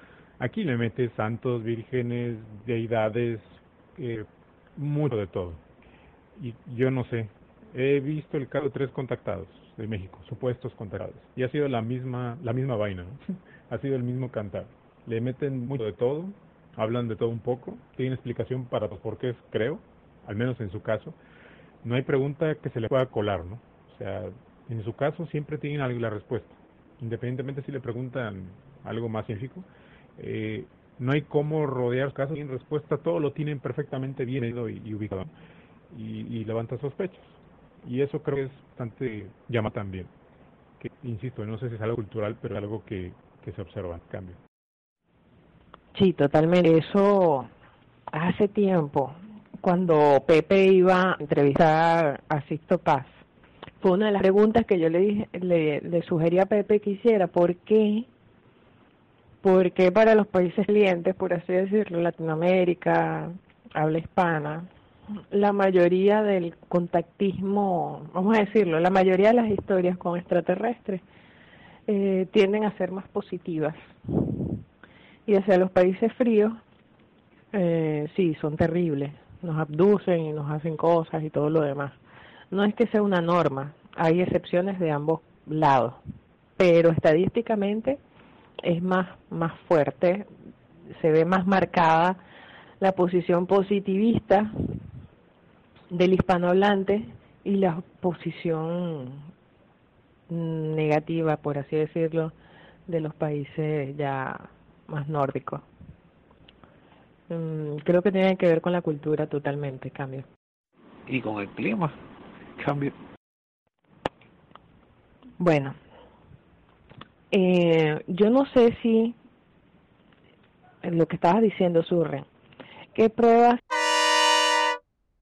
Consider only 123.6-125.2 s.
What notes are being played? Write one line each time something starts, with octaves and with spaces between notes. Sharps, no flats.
D#4 B4 D5 A#5 B5